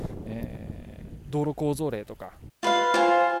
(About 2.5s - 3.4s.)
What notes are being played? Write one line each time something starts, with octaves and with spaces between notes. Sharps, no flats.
F4 B4 F5
F4 C5 F5 G#5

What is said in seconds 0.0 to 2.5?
えー、道路構造例とか